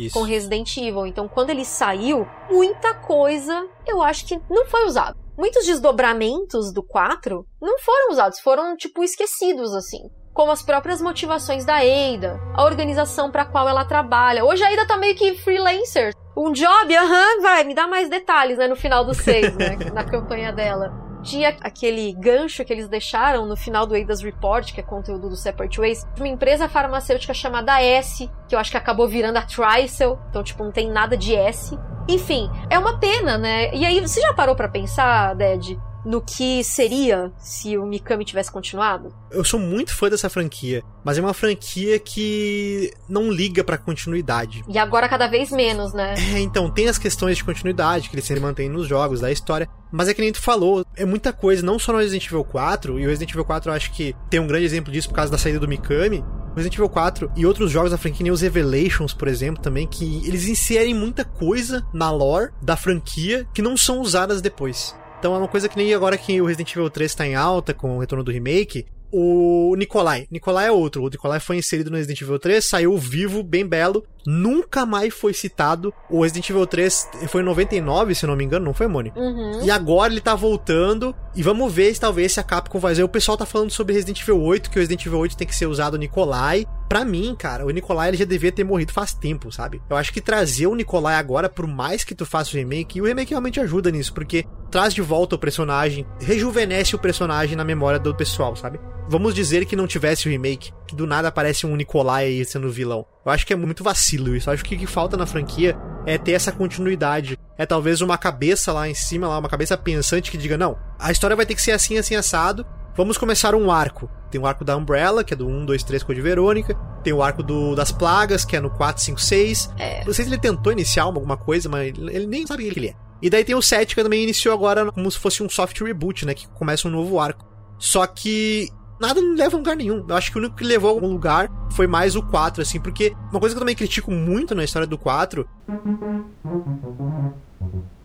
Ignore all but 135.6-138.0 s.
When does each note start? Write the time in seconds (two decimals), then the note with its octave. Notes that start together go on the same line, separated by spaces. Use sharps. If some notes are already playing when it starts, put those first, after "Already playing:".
135.68 G#3
135.85 G#3
136.02 G#3
136.45 D#3
136.50 F3
136.66 C#3
136.83 B2
136.99 C#3
137.08 D#3
137.18 C#3
137.61 F#2
137.73 F#2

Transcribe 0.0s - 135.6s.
Isso. Com Resident Evil. Então, quando ele saiu, muita coisa eu acho que não foi usado. Muitos desdobramentos do 4 não foram usados, foram, tipo, esquecidos, assim. Como as próprias motivações da Ada, a organização para qual ela trabalha. Hoje a Ada tá meio que freelancer. Um job, aham, vai, me dá mais detalhes, né, no final do 6, né, na campanha dela tinha aquele gancho que eles deixaram no final do Eidas Report, que é conteúdo do Separate Ways, de uma empresa farmacêutica chamada S, que eu acho que acabou virando a Tricel, então, tipo, não tem nada de S. Enfim, é uma pena, né? E aí, você já parou para pensar, Ded, no que seria se o Mikami tivesse continuado? Eu sou muito fã dessa franquia, mas é uma franquia que não liga pra continuidade. E agora cada vez menos, né? É, então, tem as questões de continuidade que eles sempre mantêm nos jogos, da história, mas é que nem tu falou, é muita coisa, não só no Resident Evil 4, e o Resident Evil 4 eu acho que tem um grande exemplo disso por causa da saída do Mikami, o Resident Evil 4 e outros jogos da franquia, nem os Revelations, por exemplo, também, que eles inserem muita coisa na lore da franquia que não são usadas depois. Então é uma coisa que nem agora que o Resident Evil 3 tá em alta com o retorno do remake, o Nikolai. Nikolai é outro. O Nikolai foi inserido no Resident Evil 3, saiu vivo, bem belo. Nunca mais foi citado. O Resident Evil 3 foi em 99, se não me engano, não foi, Moni? Uhum. E agora ele tá voltando. E vamos ver se talvez se a Capcom vai fazer. O pessoal tá falando sobre Resident Evil 8, que o Resident Evil 8 tem que ser usado o Nikolai. Pra mim, cara, o Nikolai ele já devia ter morrido faz tempo, sabe? Eu acho que trazer o Nikolai agora, por mais que tu faça o remake, e o remake realmente ajuda nisso, porque traz de volta o personagem, rejuvenesce o personagem na memória do pessoal, sabe? Vamos dizer que não tivesse o remake, que do nada aparece um Nikolai aí sendo vilão. Eu acho que é muito vacilo isso. Eu acho que o que falta na franquia é ter essa continuidade. É talvez uma cabeça lá em cima, lá, uma cabeça pensante que diga: não, a história vai ter que ser assim, assim, assado. vamos começar um arco. Tem o arco da Umbrella, que é do 1, 2, 3 Code Verônica. Tem o arco do, das plagas, que é no 4, 5, 6. É. Não sei se ele tentou iniciar alguma coisa, mas ele nem sabe o que ele é. E daí tem o 7, que também iniciou agora como se fosse um soft reboot, né? Que começa um novo arco. Só que nada não leva a lugar nenhum. Eu acho que o único que levou a algum lugar foi mais o 4, assim, porque uma coisa que eu também critico muito na história do 4